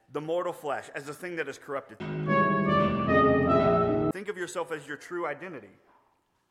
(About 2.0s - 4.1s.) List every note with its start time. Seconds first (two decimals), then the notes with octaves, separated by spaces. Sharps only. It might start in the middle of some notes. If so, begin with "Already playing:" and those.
Already playing: G#1
2.27 G#2 E3 G3 C#5
2.67 F1 D5
3.07 F2 C#3 D#5
3.47 A#1 E5
3.89 D#3